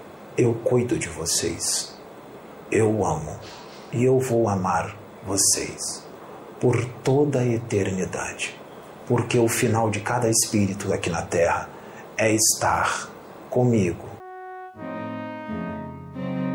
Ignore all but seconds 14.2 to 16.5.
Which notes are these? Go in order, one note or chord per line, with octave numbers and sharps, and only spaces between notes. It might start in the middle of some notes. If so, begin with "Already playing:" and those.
Already playing: F#4
A2 F3 C4 D#4
F2 C#3 A3
C#3 F#3 C4 D#4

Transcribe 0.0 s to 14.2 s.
eu cuido de vocês, eu amo e eu vou amar vocês por toda a eternidade, porque o final de cada espírito aqui na Terra é estar comigo